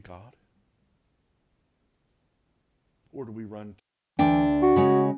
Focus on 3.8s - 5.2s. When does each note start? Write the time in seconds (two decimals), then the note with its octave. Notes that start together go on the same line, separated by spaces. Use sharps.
4.19 D2 E3 D4 G5
4.62 F#4
4.76 C#3 G#3 C#5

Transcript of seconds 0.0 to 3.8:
God? Or do we run